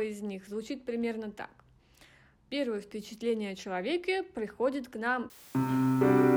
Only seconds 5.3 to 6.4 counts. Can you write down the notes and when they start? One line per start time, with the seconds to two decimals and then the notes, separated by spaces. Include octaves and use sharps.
5.55 C3
6.01 G3 D4 F#4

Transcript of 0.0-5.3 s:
из них звучит примерно так. Первое впечатление о человеке приходит к нам